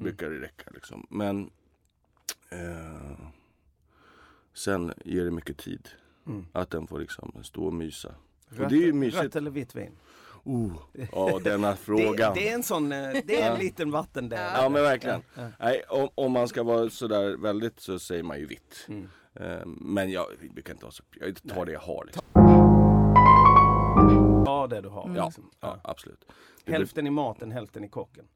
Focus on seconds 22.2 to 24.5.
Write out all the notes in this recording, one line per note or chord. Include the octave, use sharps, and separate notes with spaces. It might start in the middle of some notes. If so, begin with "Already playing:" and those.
G#1 G#2 F3 G#3
B5
C6
C6
C#6
C#6
G#1 G#2 D#3 G3 D6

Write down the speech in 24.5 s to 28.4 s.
Ta det du har. Ja, liksom. ja, absolut. Hälften i maten, hälften i kocken.